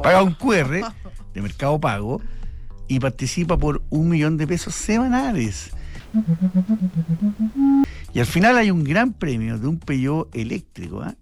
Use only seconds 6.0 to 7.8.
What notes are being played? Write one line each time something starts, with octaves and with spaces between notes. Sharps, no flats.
A3
E3
F#3
F#3
A3
F#3
E3
E3
G#3
A3
C#4